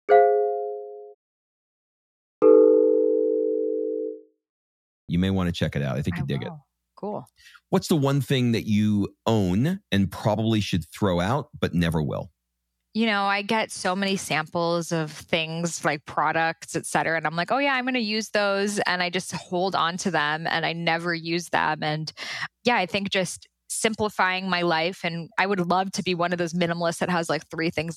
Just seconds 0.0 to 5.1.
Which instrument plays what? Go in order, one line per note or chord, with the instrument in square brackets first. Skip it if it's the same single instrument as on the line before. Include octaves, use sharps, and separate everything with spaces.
[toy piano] G#4 C5 F5
[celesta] D#4 G4 A4 B4